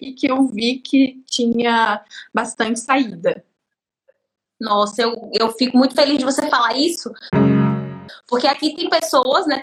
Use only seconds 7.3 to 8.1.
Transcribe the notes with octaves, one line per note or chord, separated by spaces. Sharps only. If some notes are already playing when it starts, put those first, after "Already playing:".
F#2 C#3 G#3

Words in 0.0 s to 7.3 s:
e que eu vi que tinha bastante saída. Nossa, eu, eu fico muito feliz de você falar isso,